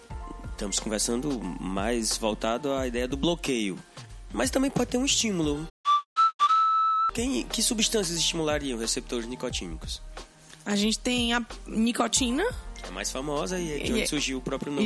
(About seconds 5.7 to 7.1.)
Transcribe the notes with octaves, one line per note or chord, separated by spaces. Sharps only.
D6
E6
D6
E6